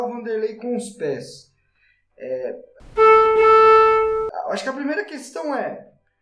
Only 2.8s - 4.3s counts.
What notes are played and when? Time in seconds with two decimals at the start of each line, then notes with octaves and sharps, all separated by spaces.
2.98 A4
3.37 A4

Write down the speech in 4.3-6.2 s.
acho que a primeira questão é